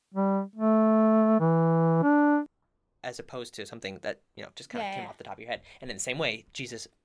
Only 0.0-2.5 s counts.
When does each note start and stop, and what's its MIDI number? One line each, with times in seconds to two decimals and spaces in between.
0.14 0.41 55
0.55 1.38 57
1.39 2.02 52
2.03 2.38 62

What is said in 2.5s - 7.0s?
as opposed to something that you know just kind of came yeah. off the top of your head. And in the same way, Jesus,